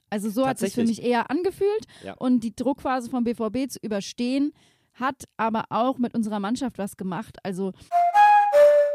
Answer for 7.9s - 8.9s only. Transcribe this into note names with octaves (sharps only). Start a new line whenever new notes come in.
F5
G#5
D5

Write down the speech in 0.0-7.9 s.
Also so hat es sich für mich eher angefühlt. Ja. Und die Druckphase vom BVB zu überstehen, hat aber auch mit unserer Mannschaft was gemacht. Also